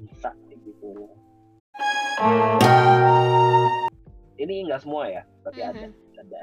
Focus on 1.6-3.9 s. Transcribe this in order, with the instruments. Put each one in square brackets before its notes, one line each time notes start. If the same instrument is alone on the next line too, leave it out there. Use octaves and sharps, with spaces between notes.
[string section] G#5 G#6
A2 A3 A#3
[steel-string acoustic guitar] B2 A#4 [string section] G5
[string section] A#5